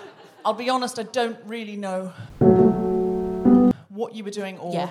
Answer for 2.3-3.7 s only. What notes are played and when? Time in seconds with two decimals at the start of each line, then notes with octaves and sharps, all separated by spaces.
2.41 F#3 A3
2.59 F#3 A3
3.45 G3 B3